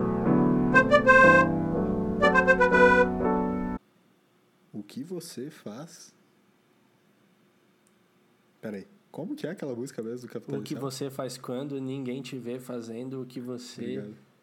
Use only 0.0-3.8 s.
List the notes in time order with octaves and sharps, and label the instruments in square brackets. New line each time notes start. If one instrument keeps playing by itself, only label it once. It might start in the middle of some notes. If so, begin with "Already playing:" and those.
Already playing: [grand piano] E2 B2 F#3 A3
E2 D3 F#3 B3 E4
[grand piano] B2 A3 C4 [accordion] C5
[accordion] D5
C5
[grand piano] G2 E3 B3
G2 F#3 A3
[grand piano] F#3 C4 F#4 A4 [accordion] D5
[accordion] C5
C5
B4
[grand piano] F#2 F#3 B3 F#4 A4 [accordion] B4
[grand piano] F#3 B3 D4 F#4 A4